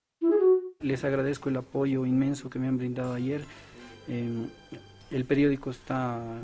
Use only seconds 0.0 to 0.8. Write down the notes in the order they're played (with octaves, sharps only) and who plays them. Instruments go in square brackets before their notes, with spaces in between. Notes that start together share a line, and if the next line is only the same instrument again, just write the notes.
[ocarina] E4
G#4
F#4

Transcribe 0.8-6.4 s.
Les agradezco el apoyo inmenso que me han brindado ayer. el periódico está